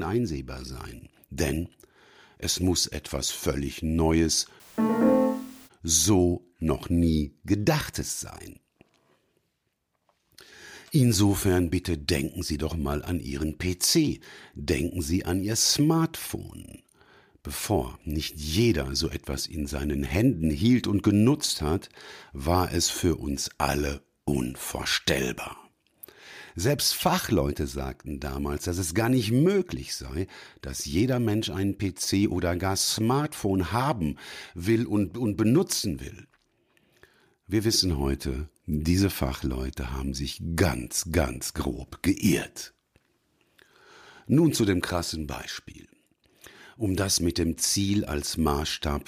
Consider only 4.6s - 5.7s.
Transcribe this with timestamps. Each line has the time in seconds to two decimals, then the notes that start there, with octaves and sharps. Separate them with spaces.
4.78 A3
4.89 A#3
5.01 A3 C4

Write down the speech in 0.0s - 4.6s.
einsehbar sein, denn es muss etwas völlig Neues,